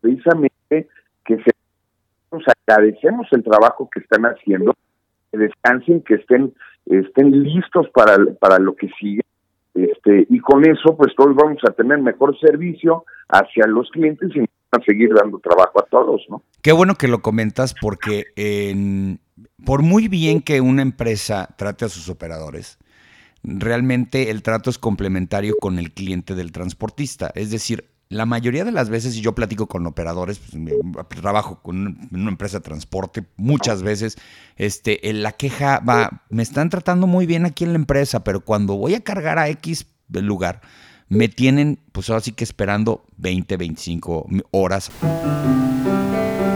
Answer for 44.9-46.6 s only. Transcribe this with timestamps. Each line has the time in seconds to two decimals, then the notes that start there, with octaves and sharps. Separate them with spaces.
45.02 E3
45.23 D3
45.43 C3
45.85 G3
46.12 A3
46.39 G3